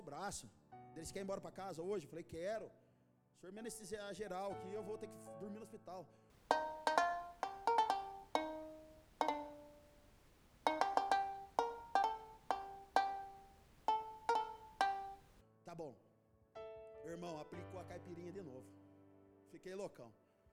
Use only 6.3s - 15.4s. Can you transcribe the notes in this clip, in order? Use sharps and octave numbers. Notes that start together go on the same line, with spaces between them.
D#4
D#4
F4
G4
A#4
A4
G4
D#4
D#4
D4
D#4
G4
G4
G4
A#4
G4
A4
G4
G4
A4
A#4
A4
G4